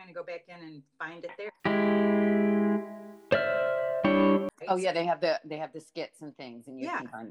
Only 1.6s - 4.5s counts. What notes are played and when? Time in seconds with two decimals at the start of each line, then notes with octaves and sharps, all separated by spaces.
1.65 G#3 E4 G4
3.32 C5 D5 E5 F6
4.04 G3 D4 E4 C#5 G5